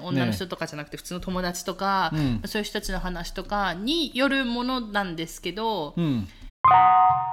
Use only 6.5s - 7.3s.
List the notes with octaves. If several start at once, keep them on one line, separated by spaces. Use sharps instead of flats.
F#5 A#5 C6 D#6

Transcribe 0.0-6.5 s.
女の人とかじゃなくて普通の友達とか、ね、そういう人たちの話とかによるものなんですけど、うん、